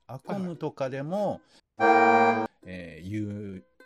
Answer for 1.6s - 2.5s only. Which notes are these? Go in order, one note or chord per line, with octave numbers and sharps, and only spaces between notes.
A2 A#3 G5